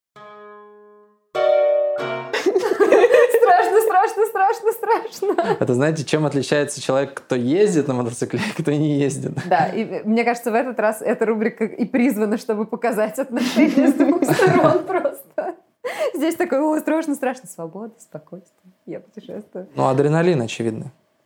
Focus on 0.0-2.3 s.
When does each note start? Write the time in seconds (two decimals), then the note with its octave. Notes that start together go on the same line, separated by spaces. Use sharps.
0.16 G#3
1.35 F#4 A#4 D5 D#5 F#5
1.98 C3 A#3 F#4 A#4 E5 A#5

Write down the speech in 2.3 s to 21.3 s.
страшно, страшно, страшно, страшно. Это знаете, чем отличается человек, кто ездит на мотоцикле, и кто не ездит? Да, и мне кажется, в этот раз эта рубрика и призвана, чтобы показать отношения с двух сторон просто. Здесь такое, о, страшно, страшно, свобода, спокойствие, я путешествую. Ну, адреналин, очевидно.